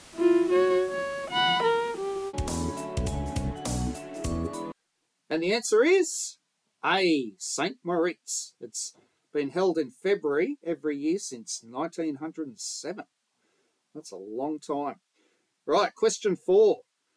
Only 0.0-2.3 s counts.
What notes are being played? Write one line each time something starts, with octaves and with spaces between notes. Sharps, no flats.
E4 F4
F#4 C#5
C#5
F#5 B5
A#4
G4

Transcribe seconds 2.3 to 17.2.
And the answer is A, St. Moritz. It's been held in February every year since 1907. That's a long time. Right, question four.